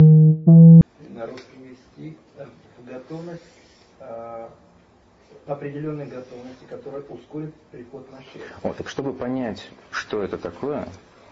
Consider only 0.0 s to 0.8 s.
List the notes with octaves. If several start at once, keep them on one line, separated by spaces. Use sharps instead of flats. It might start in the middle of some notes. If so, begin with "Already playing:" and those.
Already playing: D#3
E3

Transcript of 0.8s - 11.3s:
На русском есть стих, готовность а, определенной готовности, которая ускорит приход Машеха. Вот, так чтобы понять, что это такое,